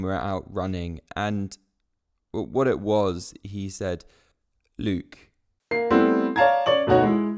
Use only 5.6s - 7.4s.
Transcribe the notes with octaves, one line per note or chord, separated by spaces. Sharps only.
A#3 C7
G3 A3 B3 C4 E4
C#5 D5 F5 A5 A#5 G#6
C#4 C#5 D5 C#6 F#7
D2 B2 D#4 F#4 C#5
G#3 E4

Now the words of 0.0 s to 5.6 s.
we were out running, and what it was, he said, Luke,